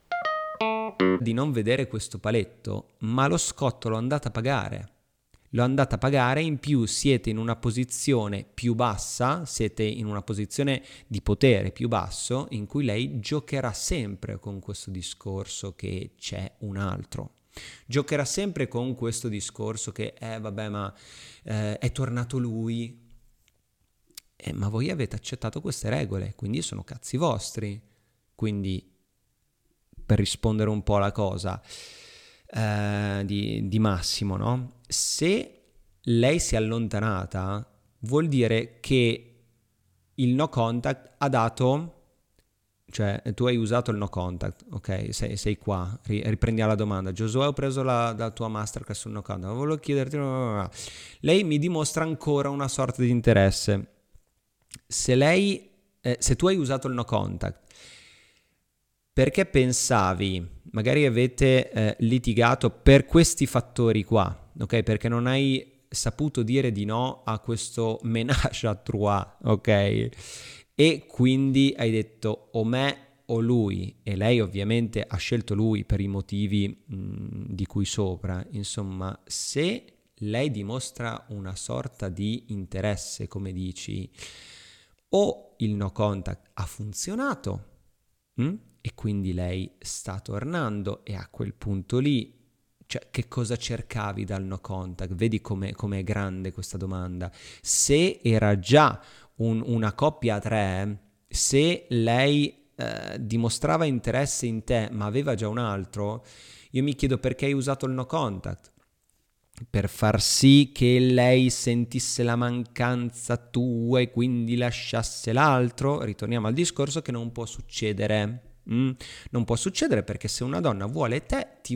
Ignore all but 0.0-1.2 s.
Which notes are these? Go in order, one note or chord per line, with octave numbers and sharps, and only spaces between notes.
F5
D#5
A3
F#2